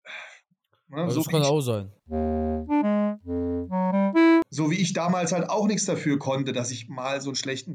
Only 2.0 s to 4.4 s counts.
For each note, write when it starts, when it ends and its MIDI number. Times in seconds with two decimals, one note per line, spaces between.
2.09 2.64 39
2.69 2.82 62
2.83 3.10 56
3.23 3.62 41
3.68 3.91 54
3.93 4.08 55
4.15 4.39 64